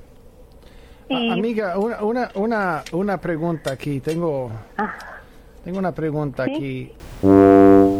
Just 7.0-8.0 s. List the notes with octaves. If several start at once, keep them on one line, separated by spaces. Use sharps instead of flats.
G2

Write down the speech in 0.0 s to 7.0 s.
Y... Amiga, una, una, una, una pregunta aquí. Tengo, ah. tengo una pregunta ¿Sí? aquí.